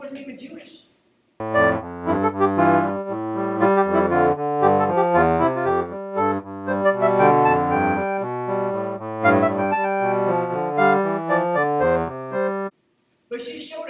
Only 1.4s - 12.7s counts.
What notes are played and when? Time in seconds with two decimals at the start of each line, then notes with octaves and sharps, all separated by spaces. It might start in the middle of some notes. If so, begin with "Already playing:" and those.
Already playing: A2
1.54 F2 D5
1.80 F2
2.06 G2 E4
2.23 A4
2.32 G2
2.40 G4
2.57 E3 F4
2.82 G3
3.09 A2
3.35 G3
3.60 G3 F4
3.77 G4
3.85 F2
3.94 E4
4.11 D3 F4
4.36 D3
4.62 G2 G4
4.79 A4
4.88 F3
4.96 G4
5.14 E2 F4
5.39 C3 E4
5.56 F4
5.64 F2 G4
5.90 G3
6.16 G2 A4
6.42 G2
6.67 G3 C5
6.85 D5
6.93 B2
7.01 E5
7.19 D3 G5
7.45 F2 A5
7.70 G2 G5
7.95 G3
8.21 B2
8.47 G3
8.72 A2
8.99 A2
9.24 G2 F5
9.42 E5
9.50 G3
9.58 G5
9.71 G3 A5
9.83 G5
10.01 B2
10.26 F3
10.52 D3
10.77 G3 F5
11.04 E3
11.29 F3 D5
11.55 D3 D5
11.80 E2 C5
12.07 C3
12.32 G3 C5